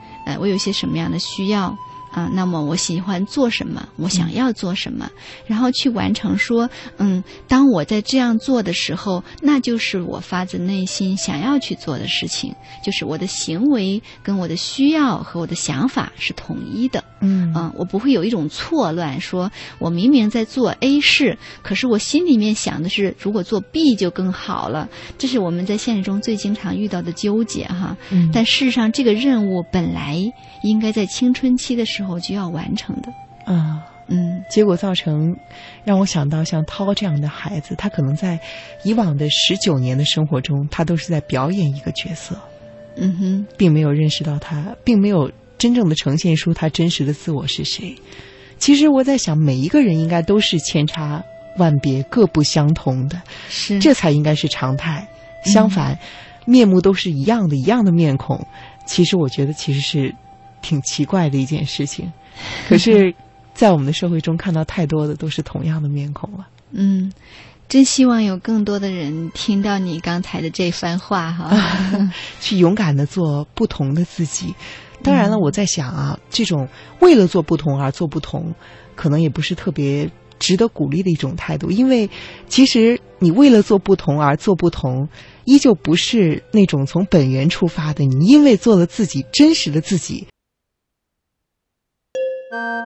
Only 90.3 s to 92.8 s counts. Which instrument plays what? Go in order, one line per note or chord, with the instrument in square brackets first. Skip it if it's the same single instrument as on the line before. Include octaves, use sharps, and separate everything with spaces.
[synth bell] C5
[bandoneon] A#3 G6